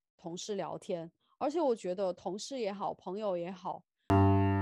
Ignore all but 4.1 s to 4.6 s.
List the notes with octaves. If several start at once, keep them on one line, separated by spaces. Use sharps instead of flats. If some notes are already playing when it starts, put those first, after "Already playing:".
Already playing: G2